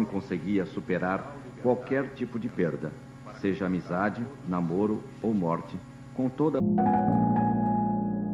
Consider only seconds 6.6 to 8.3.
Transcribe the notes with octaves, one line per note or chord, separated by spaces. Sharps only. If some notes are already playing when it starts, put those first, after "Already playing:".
Already playing: A#1 G#2 F3
B3 F#5
G#5
F#5
A#1
G#5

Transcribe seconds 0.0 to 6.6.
conseguia superar qualquer tipo de perda, seja amizade, namoro ou morte, com toda